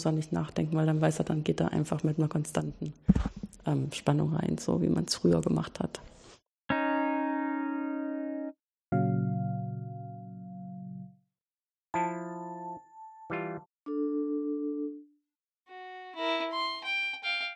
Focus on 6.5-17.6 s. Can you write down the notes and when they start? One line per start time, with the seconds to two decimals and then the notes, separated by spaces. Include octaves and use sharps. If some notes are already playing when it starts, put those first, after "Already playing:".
6.70 C#4 D#4
8.92 A#2 C#3 F#3 F5
11.94 F3 E4 A5
13.30 E3 G3 F4
13.86 D4 A4
15.68 F#4
16.15 E4 A#4
16.51 C6
16.84 G5
17.24 F5 G5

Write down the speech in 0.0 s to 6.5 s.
er nicht nachdenken, weil dann weiß er, dann geht er einfach mit einer konstanten ähm, Spannung rein, so wie man es früher gemacht hat.